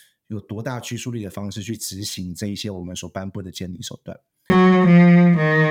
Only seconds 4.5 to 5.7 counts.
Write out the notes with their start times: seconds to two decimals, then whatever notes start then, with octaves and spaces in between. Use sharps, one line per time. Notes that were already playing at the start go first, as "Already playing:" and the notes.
Already playing: F#3
4.86 F3
5.36 D#3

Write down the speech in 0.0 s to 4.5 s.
有多大拘束力的方式去执行这一些我们所颁布的监理手段。